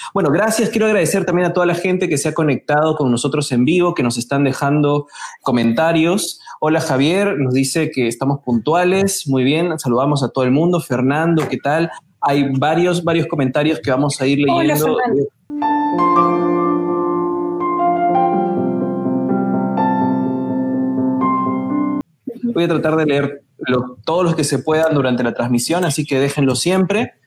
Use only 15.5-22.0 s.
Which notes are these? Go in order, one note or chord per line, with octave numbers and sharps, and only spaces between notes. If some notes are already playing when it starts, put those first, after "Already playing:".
Already playing: D4
A5
D4
F3
C6
F3 D6
D4
D4
F3
F3
D4
D4 C6
F5
F3
F5
F3
G5
G3
C3
C4
C3
G3
C3
C4 A5
C3
G3
C3
C4
C3
G3 C6
C3
D4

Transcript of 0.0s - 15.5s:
Bueno, gracias. Quiero agradecer también a toda la gente que se ha conectado con nosotros en vivo, que nos están dejando comentarios. Hola Javier, nos dice que estamos puntuales. Muy bien, saludamos a todo el mundo. Fernando, ¿qué tal? Hay varios, varios comentarios que vamos a ir leyendo.